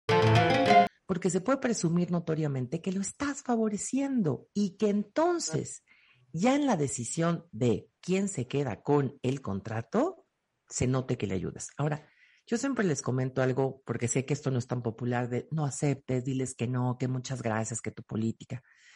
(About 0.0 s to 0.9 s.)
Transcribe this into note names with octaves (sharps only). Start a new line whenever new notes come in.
D3 F3
E2 A2
E3 F4
C4 C#4
G3 G#3 F5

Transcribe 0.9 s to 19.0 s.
porque se puede presumir notoriamente que lo estás favoreciendo y que entonces ya en la decisión de quién se queda con el contrato, se note que le ayudes. Ahora, yo siempre les comento algo porque sé que esto no es tan popular de no aceptes, diles que no, que muchas gracias, que tu política.